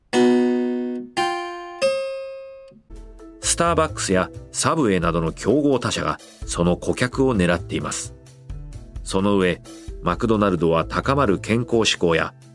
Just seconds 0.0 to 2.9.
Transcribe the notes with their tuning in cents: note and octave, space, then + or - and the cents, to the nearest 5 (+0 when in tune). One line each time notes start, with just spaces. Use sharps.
B3 +0 D#4 +0 F#4 -25
F4 +0 G5 +0
C5 +45 D#6 +10